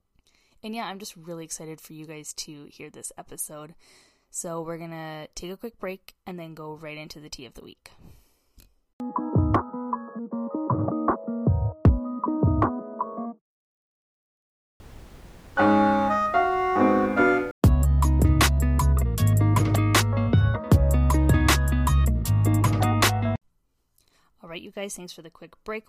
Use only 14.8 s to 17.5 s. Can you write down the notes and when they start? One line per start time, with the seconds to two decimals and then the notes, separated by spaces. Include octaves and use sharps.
15.57 G#2 C#4 F#6
16.09 D#5
16.34 F#4 F5
16.76 G#2 B3 C4
17.16 B2 B3 D4 F5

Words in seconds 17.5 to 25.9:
All right, you guys, thanks for the quick break.